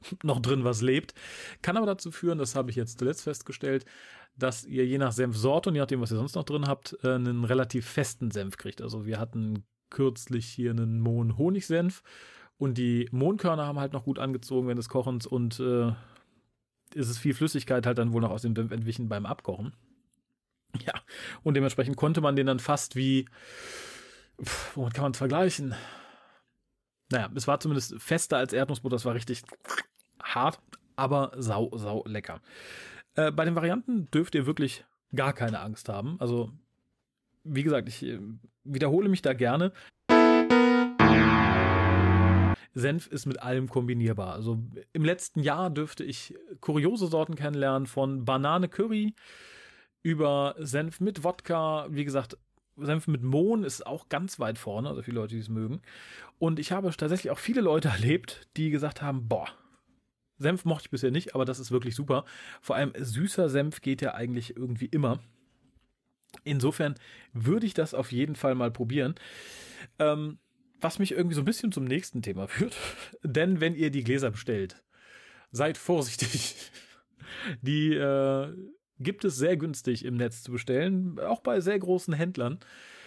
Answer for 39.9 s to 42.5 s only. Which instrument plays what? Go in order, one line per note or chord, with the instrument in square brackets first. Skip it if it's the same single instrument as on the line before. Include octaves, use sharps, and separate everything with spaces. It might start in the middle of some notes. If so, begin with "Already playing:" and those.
[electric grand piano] B3 E4 A4
B3 A#4
D#2 A2
[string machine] F#2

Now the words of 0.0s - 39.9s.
noch drin, was lebt. Kann aber dazu führen, das habe ich jetzt zuletzt festgestellt, dass ihr je nach Senfsorte und je nachdem, was ihr sonst noch drin habt, äh, einen relativ festen Senf kriegt. Also wir hatten kürzlich hier einen Mohn-Honigsenf und die Mohnkörner haben halt noch gut angezogen während des Kochens und äh, ist es viel Flüssigkeit halt dann wohl noch aus dem Senf entwichen beim Abkochen. Ja, und dementsprechend konnte man den dann fast wie, pff, womit kann man es vergleichen? Naja, es war zumindest fester als Erdnussbutter, es war richtig hart, aber sau, sau lecker. Äh, bei den Varianten dürft ihr wirklich gar keine Angst haben. Also, wie gesagt, ich äh, wiederhole mich da gerne.